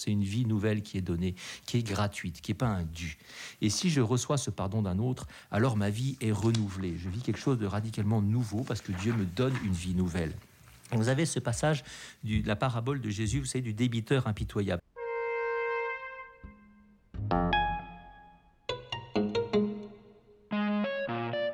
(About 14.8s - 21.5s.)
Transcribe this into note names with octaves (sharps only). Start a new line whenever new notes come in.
A#4 C5
G#3
F2 G#2
F#1 F2 E3
G#5
B4
A#5
G#2
A#4
G#3
G#3
C#5
A#2
D5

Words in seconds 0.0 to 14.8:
C'est une vie nouvelle qui est donnée, qui est gratuite, qui n'est pas un dû. Et si je reçois ce pardon d'un autre, alors ma vie est renouvelée. Je vis quelque chose de radicalement nouveau parce que Dieu me donne une vie nouvelle. Vous avez ce passage de la parabole de Jésus, vous savez, du débiteur impitoyable.